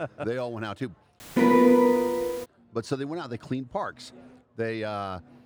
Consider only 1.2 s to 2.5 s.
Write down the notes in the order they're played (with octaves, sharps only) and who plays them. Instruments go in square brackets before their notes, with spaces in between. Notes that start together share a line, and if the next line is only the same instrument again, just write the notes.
[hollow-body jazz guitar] B3 F4 A#4 B4